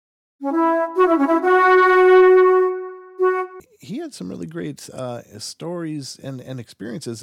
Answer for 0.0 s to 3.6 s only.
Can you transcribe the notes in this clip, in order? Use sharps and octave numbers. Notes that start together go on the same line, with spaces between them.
C#4
E4
F#4
E4
C#4
E4
F#4
F#4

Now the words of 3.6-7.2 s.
he had some really great uh, stories and and experiences.